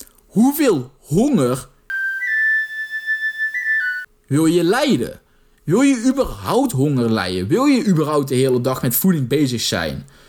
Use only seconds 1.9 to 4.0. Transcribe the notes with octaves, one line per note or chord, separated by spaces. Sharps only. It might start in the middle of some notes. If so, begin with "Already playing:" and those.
Already playing: G6
B6
A6
B6
A6
F#6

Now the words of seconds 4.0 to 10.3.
wil je lijden? Wil je überhaupt honger lijden? Wil je überhaupt de hele dag met voeding bezig zijn?